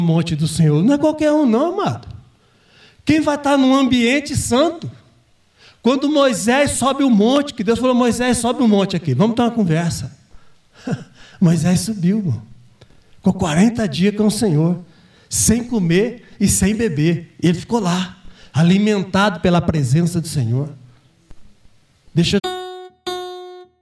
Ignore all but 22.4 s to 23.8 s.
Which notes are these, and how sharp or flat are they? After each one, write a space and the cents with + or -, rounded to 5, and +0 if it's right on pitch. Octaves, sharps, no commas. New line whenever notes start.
F#4 -15
F#4 -40